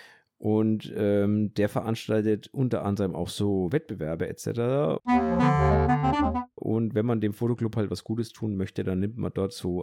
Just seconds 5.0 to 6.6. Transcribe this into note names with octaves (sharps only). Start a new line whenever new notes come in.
D#2 B3
F3
D3 B3
D#2
D3 G#3
D3 B3
D#2 C4
D4
D#2 G#3 C4
B3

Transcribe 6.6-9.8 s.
Und wenn man dem Fotoclub halt was Gutes tun möchte, dann nimmt man dort so